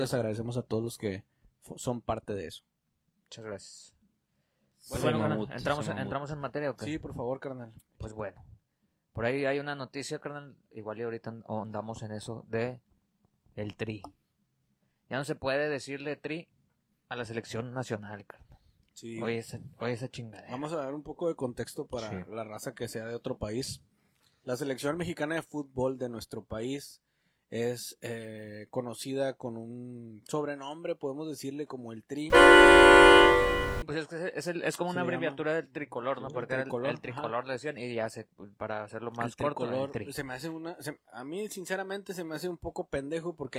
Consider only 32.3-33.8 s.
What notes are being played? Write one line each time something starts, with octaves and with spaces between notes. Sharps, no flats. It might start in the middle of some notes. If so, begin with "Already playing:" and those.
D4 F4 G4 B4 C#5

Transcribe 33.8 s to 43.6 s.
Pues es que es, el- es como Se una abreviatura del tricolor, ¿no? Porque el era el, tricolor, el tricolor le decían y ya se, para hacerlo más el corto, tricolor, el tri. se me hace una, se- a mí sinceramente se me hace un poco pendejo porque